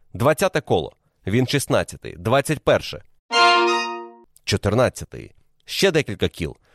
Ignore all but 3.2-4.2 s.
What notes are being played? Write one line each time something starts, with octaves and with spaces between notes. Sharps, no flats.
A#3 F4 C6 F6
A#5 D#6